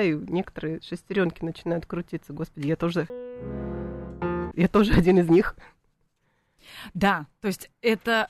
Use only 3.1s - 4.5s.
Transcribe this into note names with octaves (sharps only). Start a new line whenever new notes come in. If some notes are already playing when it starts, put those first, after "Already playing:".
Already playing: B3
C2 C3 F3 G#3
D#2 F3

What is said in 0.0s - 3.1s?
и некоторые шестеренки начинают крутиться, господи, я тоже,